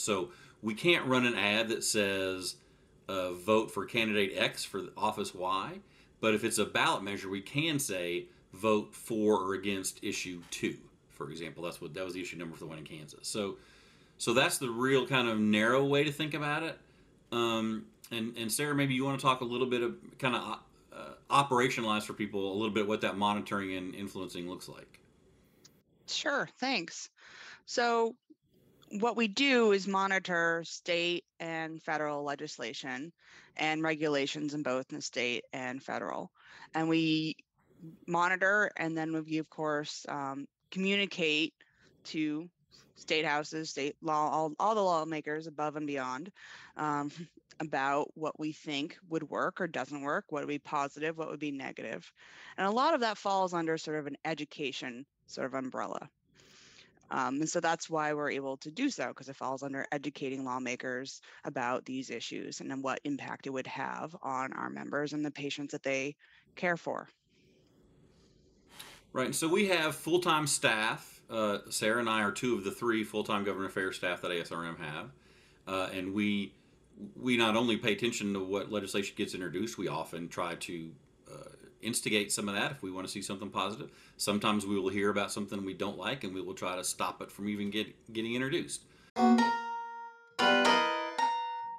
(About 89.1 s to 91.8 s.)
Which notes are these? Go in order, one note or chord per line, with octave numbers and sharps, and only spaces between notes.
A#3 B3 F#4
A#4 A#5
G3 B3 F4 B4
E4 A#4 B4 D#5 F5 A5
A#5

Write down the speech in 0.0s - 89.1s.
So, we can't run an ad that says, uh, vote for candidate X for office Y. But if it's a ballot measure, we can say vote for or against issue two, for example. That's what that was the issue number for the one in Kansas. So, so that's the real kind of narrow way to think about it. Um, and and Sarah, maybe you want to talk a little bit of kind of uh, operationalize for people a little bit what that monitoring and influencing looks like. Sure, thanks. So what we do is monitor state and federal legislation and regulations in both the state and federal. And we monitor and then we, of course, um, communicate to state houses, state law, all, all the lawmakers above and beyond um, about what we think would work or doesn't work, what would be positive, what would be negative. And a lot of that falls under sort of an education sort of umbrella. Um, and so that's why we're able to do so, because it falls under educating lawmakers about these issues and then what impact it would have on our members and the patients that they care for. Right. So we have full time staff. Uh, Sarah and I are two of the three full time government affairs staff that ASRM have. Uh, and we we not only pay attention to what legislation gets introduced, we often try to uh, instigate some of that if we want to see something positive. Sometimes we will hear about something we don't like and we will try to stop it from even get, getting introduced.